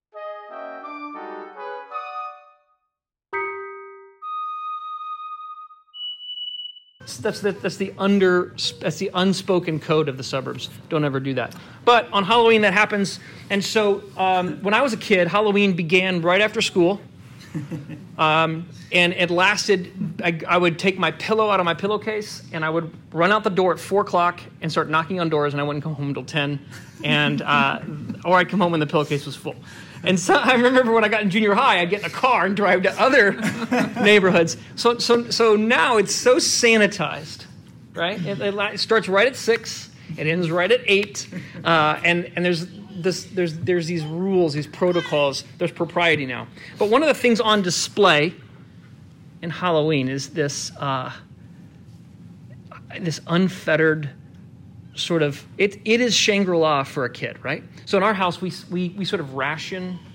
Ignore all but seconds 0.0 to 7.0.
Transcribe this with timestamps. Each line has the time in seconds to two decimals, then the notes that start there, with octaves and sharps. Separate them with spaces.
0.14 G#4 D#5
0.49 A#3 C#4 F#4 D#5 E5 G5
0.82 D4 D6
1.14 G3 G#3 D#4 F#4 G4 A4
1.55 C#4 G#4 B4
1.91 D5 F#5 C#6 D#6
3.33 G4 A#5 D#6 G6 B6 C#7
4.22 D#6
5.94 F#7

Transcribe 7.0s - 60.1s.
that's the, that's the under that's the unspoken code of the suburbs. Don't ever do that. But on Halloween that happens, and so um, when I was a kid, Halloween began right after school. Um, and it lasted. I, I, would take my pillow out of my pillowcase and I would run out the door at four o'clock and start knocking on doors, and I wouldn't come home until ten, and uh, or I'd come home when the pillowcase was full. And so I remember when I got in junior high, I'd get in a car and drive to other neighborhoods. So, so, so now it's so sanitized, right? It, it starts right at six, it ends right at eight, uh, and and there's this, there's, there's these rules, these protocols, there's propriety now. But one of the things on display in Halloween is this, uh, this unfettered sort of, it, it is Shangri La for a kid, right? So in our house, we, we, we sort of ration